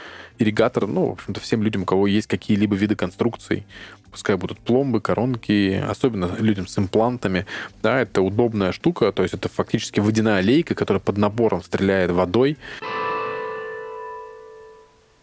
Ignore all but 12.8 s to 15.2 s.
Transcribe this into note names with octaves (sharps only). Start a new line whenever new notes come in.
A4 B4 C5 D5